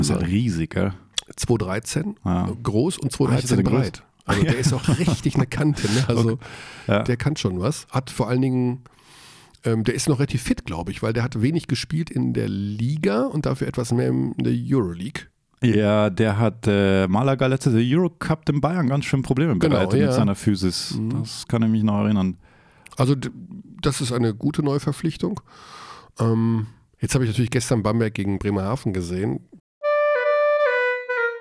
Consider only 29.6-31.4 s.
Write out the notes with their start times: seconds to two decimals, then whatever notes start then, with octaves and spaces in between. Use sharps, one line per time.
29.83 D5
30.15 B4
30.25 D5
30.58 D5
30.66 B4
31.09 B4
31.17 A#4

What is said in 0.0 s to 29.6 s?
Das ist ja sagen. riesig, gell? 213 Ja. groß und Ah, ist 213 er denn breit. Also der ist auch richtig eine Kante. Ne? Also Ja. der kann schon was. Hat vor allen Dingen, ähm, der ist noch relativ fit, glaube ich, weil der hat wenig gespielt in der Liga und dafür etwas mehr in der Euroleague. Ja, der hat äh, Malaga letztes Jahr Eurocup den Bayern ganz schön Probleme Genau, bereitet ja. mit seiner Physis. Das kann ich mich noch erinnern. Also das ist eine gute Neuverpflichtung. Ähm, jetzt habe ich natürlich gestern Bamberg gegen Bremerhaven gesehen.